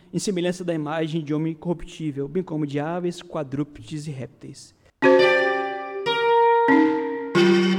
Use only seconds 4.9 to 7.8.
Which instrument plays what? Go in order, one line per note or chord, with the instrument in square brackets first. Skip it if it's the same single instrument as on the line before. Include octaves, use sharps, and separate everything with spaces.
[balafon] C#4 F#4 C5
[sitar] G4 D5
A#4
[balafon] C#4 D#4
[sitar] F#3 [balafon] F4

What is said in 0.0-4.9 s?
em semelhança da imagem de homem corruptível, bem como de aves, quadrúpedes e répteis.